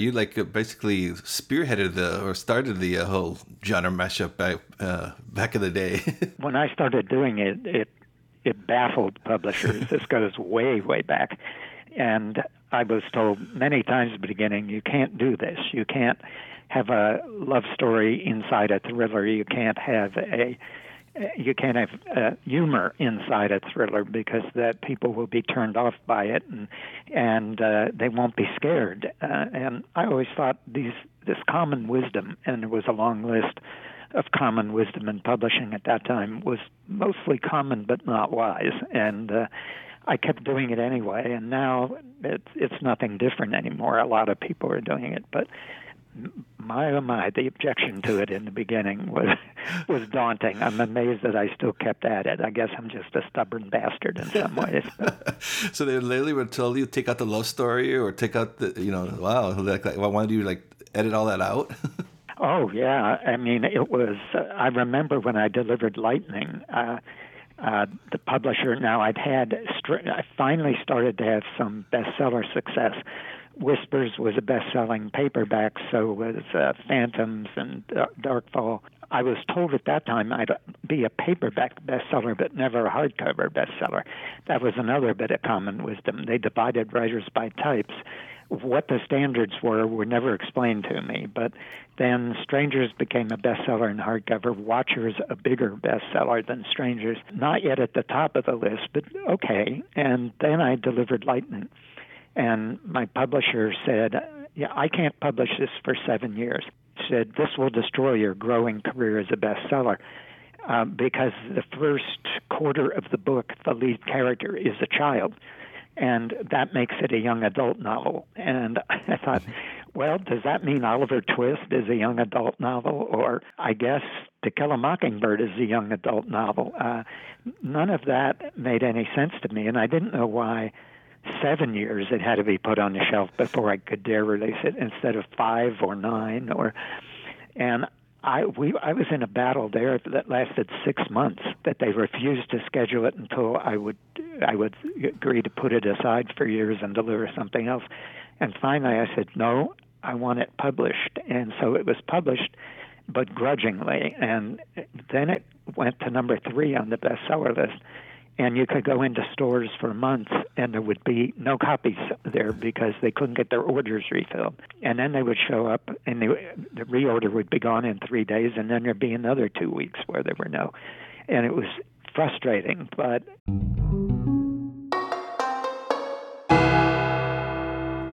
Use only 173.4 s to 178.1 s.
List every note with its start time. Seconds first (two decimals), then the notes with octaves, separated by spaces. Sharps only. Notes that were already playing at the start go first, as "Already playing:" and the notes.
173.48 G2
173.61 A#1
173.77 G1
173.92 G3
174.09 B2
174.27 C#4
174.92 F#4
175.12 F5
175.39 C4
175.64 C5
175.90 C#5
176.49 C2 E3 G#5